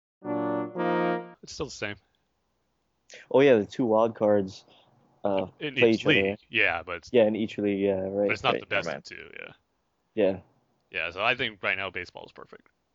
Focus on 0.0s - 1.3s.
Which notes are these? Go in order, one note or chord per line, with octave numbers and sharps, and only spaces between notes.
A#2 F#3 D4
F3 A#3 D#4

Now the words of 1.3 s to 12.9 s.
it's still the same Oh yeah, the two wild cards uh, in play each each league. right? Yeah, but it's, Yeah, in each league, yeah, right. but it's not right, the best of two. Yeah, Yeah, yeah. So I think right now baseball is perfect.